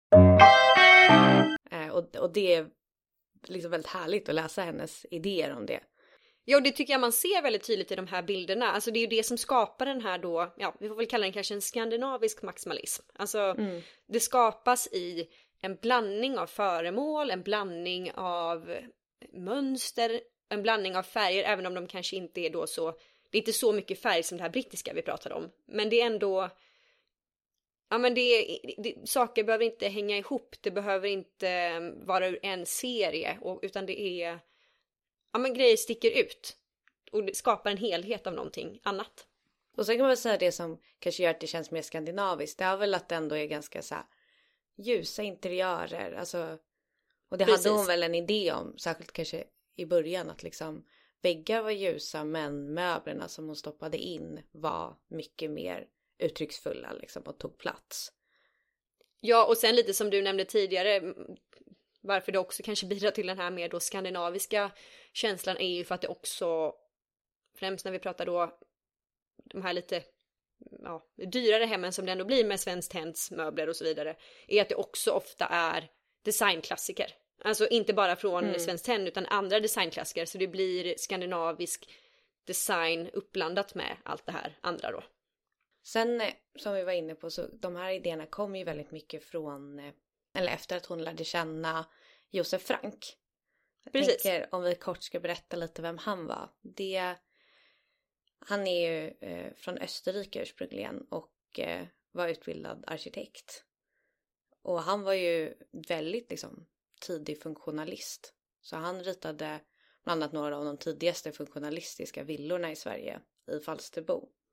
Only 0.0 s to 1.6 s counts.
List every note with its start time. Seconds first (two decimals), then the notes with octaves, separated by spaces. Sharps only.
0.12 F#2 D#5
0.41 C5 E5 G5 D6 G6
0.77 F#4
1.09 C2 D#4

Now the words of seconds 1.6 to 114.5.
Eh, och, och det är liksom väldigt härligt att läsa hennes idéer om det. Ja, och det tycker jag man ser väldigt tydligt i de här bilderna. Alltså det är ju det som skapar den här då, ja, vi får väl kalla den kanske en skandinavisk maximalism. Alltså det skapas i en blandning av föremål, en blandning av mönster, en blandning av färger, även om de kanske inte är då så, det är inte så mycket färg som det här brittiska vi pratade om. Men det är ändå, ja men det, det saker behöver inte hänga ihop, det behöver inte eh, vara ur en serie, och, utan det är, ja men grejer sticker ut. Och skapar en helhet av någonting annat. Och sen kan man väl säga det som kanske gör att det känns mer skandinaviskt. Det är väl att det ändå är ganska så här ljusa interiörer. Alltså, och det Precis. hade hon väl en idé om, särskilt kanske i början att liksom väggar var ljusa men möblerna som hon stoppade in var mycket mer uttrycksfulla liksom och tog plats. Ja, och sen lite som du nämnde tidigare, varför det också kanske bidrar till den här mer då skandinaviska känslan är ju för att det också, främst när vi pratar då de här lite ja, dyrare hemmen som det ändå blir med Svenskt Tenns möbler och så vidare, är att det också ofta är designklassiker. Alltså inte bara från mm. Svenskt Tenn utan andra designklassiker, så det blir skandinavisk design uppblandat med allt det här andra då. Sen eh, som vi var inne på så de här idéerna kom ju väldigt mycket från, eh, eller efter att hon lärde känna Josef Frank. Jag Precis. tänker om vi kort ska berätta lite vem han var. Det, han är ju eh, från Österrike ursprungligen och eh, var utbildad arkitekt. Och han var ju väldigt liksom tidig funktionalist. Så han ritade bland annat några av de tidigaste funktionalistiska villorna i Sverige i Falsterbo.